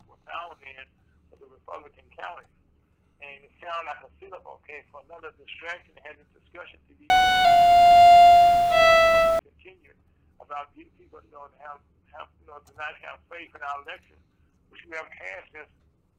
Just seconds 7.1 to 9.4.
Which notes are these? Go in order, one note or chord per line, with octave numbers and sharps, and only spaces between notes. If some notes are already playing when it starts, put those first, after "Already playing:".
Already playing: F#5
F5
E5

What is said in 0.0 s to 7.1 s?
were found in was the Republican county. And it sounded like a setup, okay, for another distraction and having discussion to be